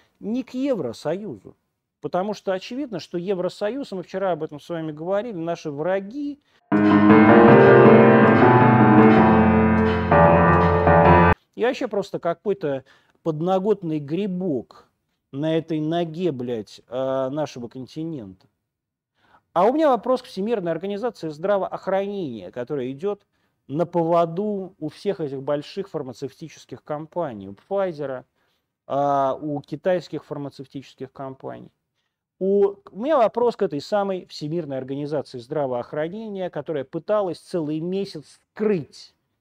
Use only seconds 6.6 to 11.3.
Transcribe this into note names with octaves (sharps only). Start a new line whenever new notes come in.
G#2
G#2
A2
A#2
C3
A#2
A2
A2
B2
A2
G#2
A2
F2
E2
F2
F2
F2
E2
F2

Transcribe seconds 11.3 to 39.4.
и вообще просто какой-то подноготный грибок на этой ноге, блядь, э, нашего континента. А у меня вопрос к Всемирной организации здравоохранения, которая идет на поводу у всех этих больших фармацевтических компаний, у Pfizer, у китайских фармацевтических компаний. У, у меня вопрос к этой самой Всемирной организации здравоохранения, которая пыталась целый месяц скрыть